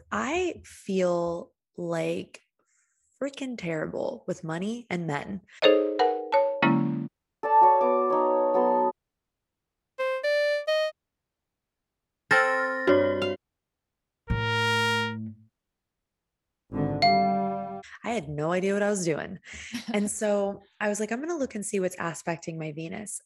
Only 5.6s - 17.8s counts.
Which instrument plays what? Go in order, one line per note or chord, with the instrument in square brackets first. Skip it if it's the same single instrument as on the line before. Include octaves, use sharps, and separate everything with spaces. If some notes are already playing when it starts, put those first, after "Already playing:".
[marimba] D#4 G#4 A4 C5 C#5 D#5
A#4 B4 F#5 G#5
C#5 A5
D3 F#3 G#3 A#3 C#4 E4
[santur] A4 D5 A5
F#4 C#5
B3 D6
D#4 C#5
F#3 B3 A4 C6
[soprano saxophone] C5
D5
D#5
[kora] C4 A4 C5 [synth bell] F6 A6 A#6
[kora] G2 [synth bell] F#4 C#5
[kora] F5
[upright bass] A2 [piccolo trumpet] A#4
[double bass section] G#1 D3
[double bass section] G3 [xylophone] F5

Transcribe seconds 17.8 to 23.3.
I had no idea what I was doing. and so I was like, I'm going to look and see what's aspecting my Venus.